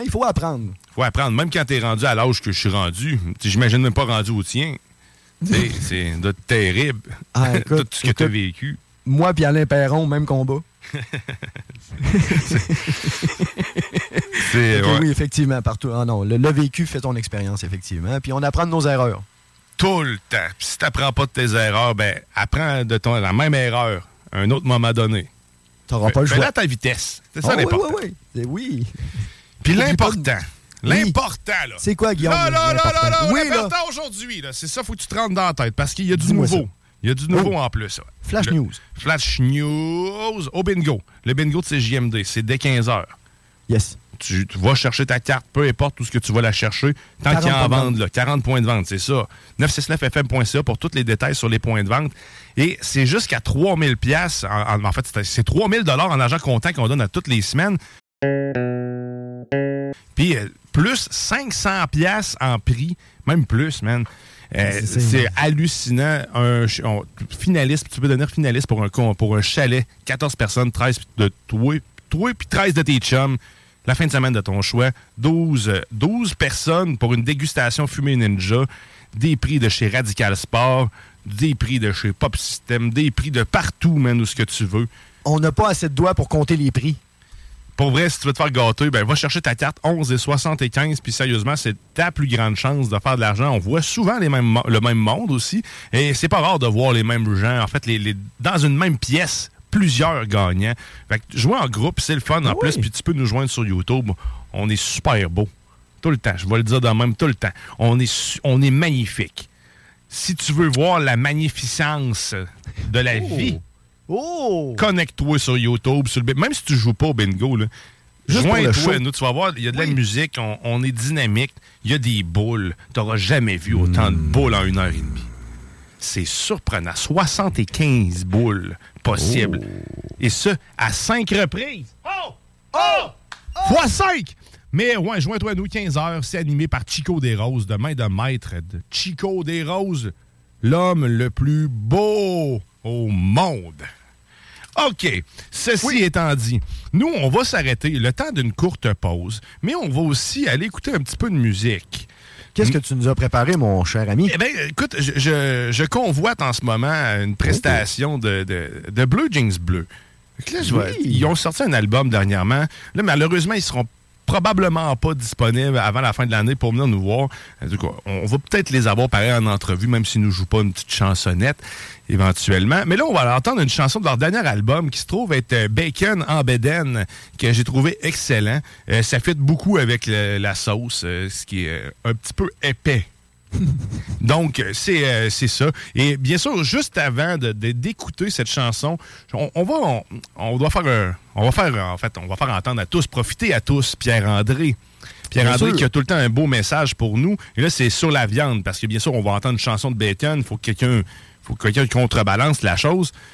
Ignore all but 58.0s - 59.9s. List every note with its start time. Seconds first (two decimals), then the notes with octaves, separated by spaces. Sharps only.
58.22 C#3
58.55 B2
59.52 C#3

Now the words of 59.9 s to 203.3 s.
Puis euh, plus 500 pièces en prix, même plus, man. Euh, C'est- hallucinant. Un ch- on- finaliste, tu peux devenir finaliste pour un, con- pour un chalet, 14 personnes, 13 de toi, toi puis 13 de tes chums. la fin de semaine de ton choix. 12, euh, 12 personnes pour une dégustation fumée ninja. Des prix de chez Radical Sport, des prix de chez Pop System, des prix de partout, man, où ce que tu veux. On n'a pas assez de doigts pour compter les prix. Pour vrai, si tu veux te faire gâter, ben va chercher ta carte 11 et 75, puis sérieusement, c'est ta plus grande chance de faire de l'argent. On voit souvent les mêmes, mo- le même monde aussi, et c'est pas rare de voir les mêmes gens, en fait, les, les- dans une même pièce, plusieurs gagnants. Fait que jouer en groupe, c'est le fun en plus, puis tu peux nous joindre sur YouTube. On est super beau. Tout le temps, je vais le dire de même tout le temps. On est, su- on est magnifique. Si tu veux voir la magnificence de la vie, Oh! connecte-toi sur YouTube. Sur le, même si tu joues pas au bingo, là, Juste pour le show. Nous, tu vas voir, il y a de la musique, on, on est dynamique, il y a des boules. Tu n'auras jamais vu autant Hmm. de boules en une heure et demie. C'est surprenant. 75 boules possibles. Et ce, à 5 reprises. Oh! Oh! Fois 5! Mais ouais, joins-toi à nous, 15h. C'est animé par Chico des Roses, de main de maître de Chico des Roses, l'homme le plus beau au monde. OK. Ceci étant dit, nous, on va s'arrêter le temps d'une courte pause, mais on va aussi aller écouter un petit peu de musique. Qu'est-ce que tu nous as préparé, mon cher ami? Eh bien, écoute, je, je- je convoite en ce moment une prestation de, de, de Bleu Jeans Bleu. Là, je Ils ont sorti un album dernièrement. Là, malheureusement, ils seront probablement pas disponibles avant la fin de l'année pour venir nous voir. On va peut-être les avoir pareil en entrevue, même s'ils nous jouent pas une petite chansonnette éventuellement. Mais là, on va entendre une chanson de leur dernier album qui se trouve être euh, Bacon en Beden, que j'ai trouvé excellent. Euh, ça fit beaucoup avec la sauce, euh, ce qui est un petit peu épais. Donc, euh, c'est euh, c'est ça. Et bien sûr, juste avant de- de- d'écouter cette chanson, on, on va on, on doit faire un- on va faire en fait on va faire entendre à tous, profiter à tous Pierre-André. Pierre-André Bien qui a tout le temps un beau message pour nous. Et là, c'est sur la viande, parce que bien sûr, on va entendre une chanson de bacon. Il faut que quelqu'un faut que quelqu'un contrebalance la chose.